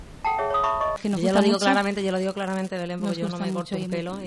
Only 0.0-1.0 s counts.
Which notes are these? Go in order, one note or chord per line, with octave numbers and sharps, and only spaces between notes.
A4 F#5 G5 A5
G#4 C#5 E5 A5
C#5 B5 D#6
E5 A5 B5 C#6
D#5 C#6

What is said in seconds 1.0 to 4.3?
que nos yo lo digo mucho. claramente, yo lo digo claramente, Belén, porque Nos yo no me corto es pelo y,